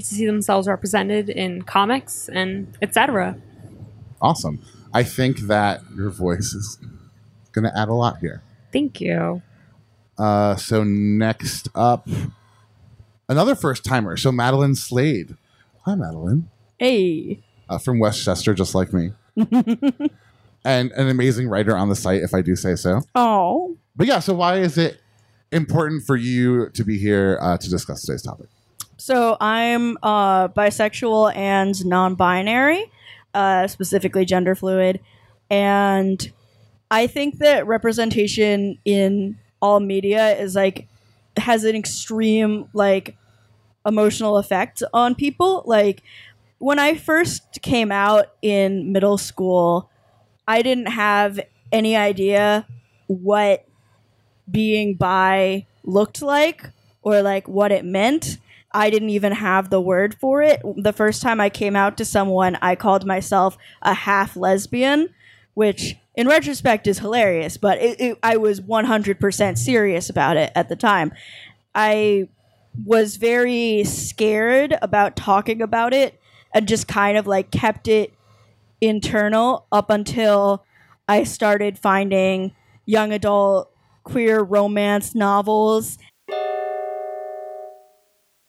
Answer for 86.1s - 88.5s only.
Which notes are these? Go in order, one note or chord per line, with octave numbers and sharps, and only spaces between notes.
G4 G#4 C#5 D#5 F#5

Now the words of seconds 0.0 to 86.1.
to see themselves represented in comics and etc. Awesome. I think that your voice is going to add a lot here. Thank you. Uh, so, next up, another first timer. So, Madeline Slade. Hi, Madeline. Hey. Uh, from Westchester, just like me. and an amazing writer on the site, if I do say so. Oh. But yeah, so why is it important for you to be here uh, to discuss today's topic? So I'm uh, bisexual and non-binary, uh, specifically gender fluid, and I think that representation in all media is like has an extreme like emotional effect on people. Like when I first came out in middle school, I didn't have any idea what being bi looked like or like what it meant. I didn't even have the word for it. The first time I came out to someone, I called myself a half lesbian, which in retrospect is hilarious, but it, it, I was 100% serious about it at the time. I was very scared about talking about it and just kind of like kept it internal up until I started finding young adult queer romance novels.